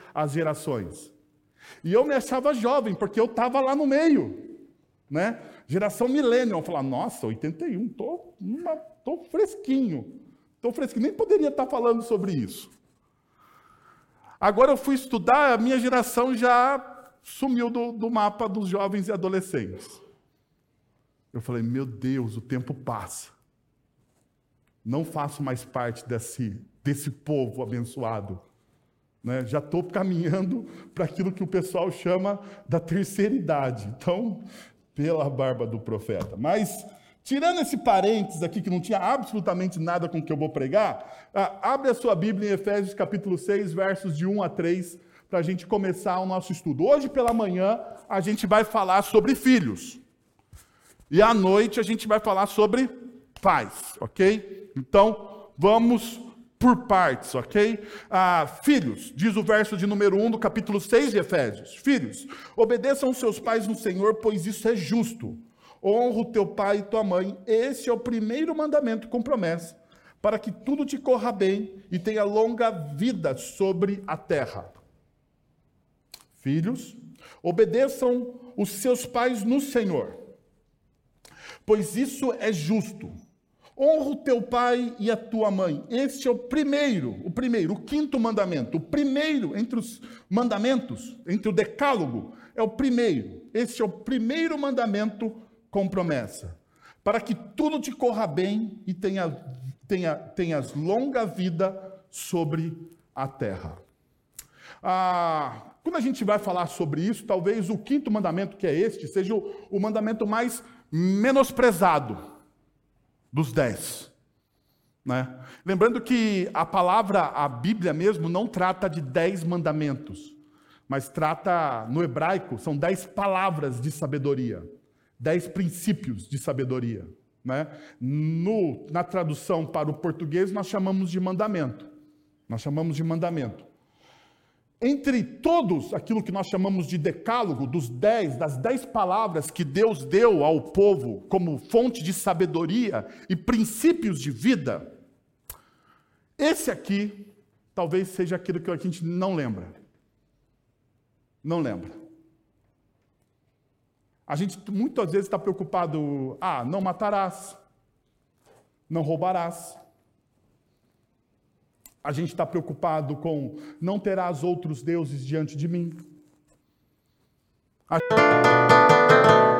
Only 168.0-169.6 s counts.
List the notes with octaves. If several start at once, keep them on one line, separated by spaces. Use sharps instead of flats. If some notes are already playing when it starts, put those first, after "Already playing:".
Already playing: B4
A3
D4 F4
B2
B3 D4
B2
A3 B3 D4
A3 B3 D4
B2 A3 C4
B2 A3 B3